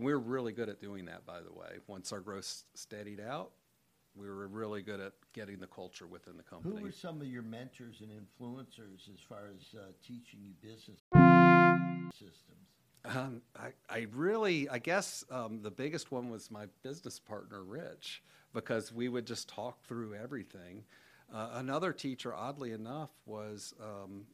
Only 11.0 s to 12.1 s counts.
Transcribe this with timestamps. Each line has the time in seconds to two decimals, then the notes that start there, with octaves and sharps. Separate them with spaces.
11.15 D3 F3 C4 F4